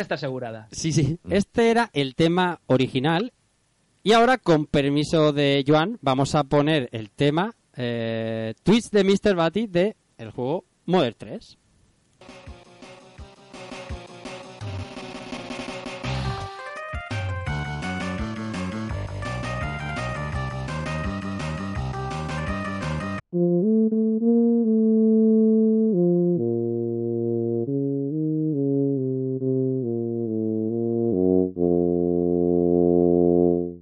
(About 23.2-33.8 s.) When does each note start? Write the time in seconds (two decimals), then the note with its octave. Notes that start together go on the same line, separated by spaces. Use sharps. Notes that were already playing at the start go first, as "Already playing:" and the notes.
23.34 F3
23.63 A3
23.91 A3
24.21 A#3
24.64 A3
25.94 F3
26.38 A#2
27.67 C#3
28.11 D#3
28.54 C#3
28.97 C3
29.41 C3
29.84 A#2
30.28 A2
30.70 A#2
31.13 F#2
31.57 F2